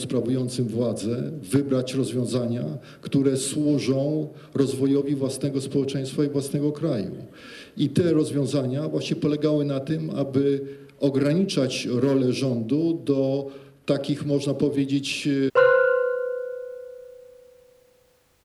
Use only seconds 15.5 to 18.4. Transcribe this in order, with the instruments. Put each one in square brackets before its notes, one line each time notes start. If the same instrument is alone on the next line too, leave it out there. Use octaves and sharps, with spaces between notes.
[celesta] B4 C5 C6 F6 F#6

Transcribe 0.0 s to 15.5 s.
sprawującym władzę wybrać rozwiązania, które służą rozwojowi własnego społeczeństwa i własnego kraju. I te rozwiązania właśnie polegały na tym, aby ograniczać rolę rządu do takich, można powiedzieć,